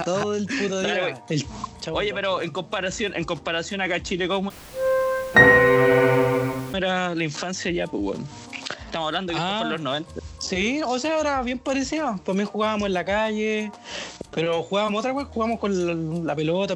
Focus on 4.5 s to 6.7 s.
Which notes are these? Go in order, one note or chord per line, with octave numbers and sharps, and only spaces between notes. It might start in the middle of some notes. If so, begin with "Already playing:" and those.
C5
C3 B4 A#6